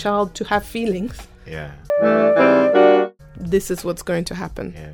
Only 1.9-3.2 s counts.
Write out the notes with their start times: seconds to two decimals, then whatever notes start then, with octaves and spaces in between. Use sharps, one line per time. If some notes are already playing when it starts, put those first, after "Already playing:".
Already playing: D5
1.99 G2 E3 A3 D4
2.35 G#2 E3 G3 C4
2.71 G3 A#3 D4 F#4